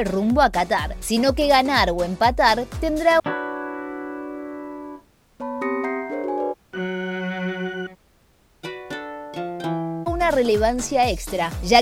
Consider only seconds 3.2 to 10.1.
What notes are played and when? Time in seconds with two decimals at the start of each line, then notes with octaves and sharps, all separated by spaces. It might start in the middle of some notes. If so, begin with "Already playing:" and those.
3.26 D4 E4 F#4 B4 C#5
5.40 B3 C#5 A5 B5
5.61 C4 G4 C6 D#6 A#6 C#7
5.83 E5 F#5 A#5 G6 C7
6.10 D4 G#4 A#4 C5 C#5
6.24 F#4 G#5
6.38 B4 D5
6.73 F#3 F#4 F#6
8.63 F#4 B4 D5 F#5
8.90 D4 A4
9.34 F3 C#6
9.60 E3 G5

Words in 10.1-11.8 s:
una relevancia extra, ya